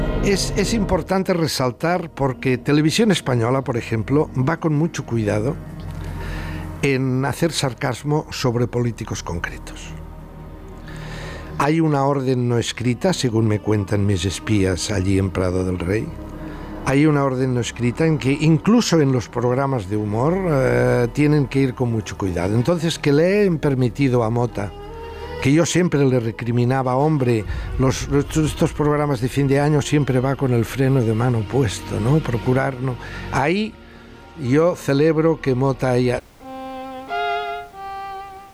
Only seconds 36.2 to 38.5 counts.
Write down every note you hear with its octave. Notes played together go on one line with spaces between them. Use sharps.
C4
G#4 F5
G4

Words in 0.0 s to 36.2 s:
Es, importante resaltar porque Televisión Española, por ejemplo, va con mucho cuidado en hacer sarcasmo sobre políticos concretos. Hay una orden no escrita, según me cuentan mis espías allí en Prado del Rey. Hay una orden no escrita en que incluso en los programas de humor eh, tienen que ir con mucho cuidado. Entonces, que le han permitido a Mota que yo siempre le recriminaba, hombre, los, estos programas de fin de año siempre va con el freno de mano puesto, ¿no? Procurar, ¿no? Ahí yo celebro que Mota haya...